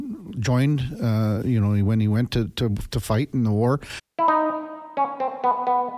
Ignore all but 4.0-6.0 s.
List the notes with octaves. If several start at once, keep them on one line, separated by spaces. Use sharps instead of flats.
E4
D#4
C#4
C4
B3
B3